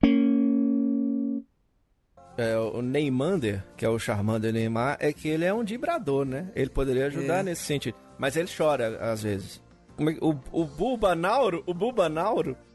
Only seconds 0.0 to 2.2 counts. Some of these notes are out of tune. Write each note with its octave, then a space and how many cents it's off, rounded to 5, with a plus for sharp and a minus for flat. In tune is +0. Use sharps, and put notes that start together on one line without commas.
A#3 -20 C#4 +0